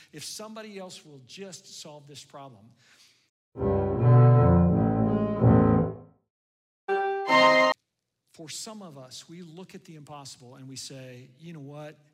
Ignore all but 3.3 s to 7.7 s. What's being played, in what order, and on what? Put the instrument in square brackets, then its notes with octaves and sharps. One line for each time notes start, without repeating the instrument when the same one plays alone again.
[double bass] C#2 G2
B2 D3
F2
A1
G#3
A1 E2
[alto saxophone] G4
[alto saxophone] C4 [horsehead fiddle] D#5 A#5 [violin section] C6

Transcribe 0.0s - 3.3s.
If somebody else will just solve this problem.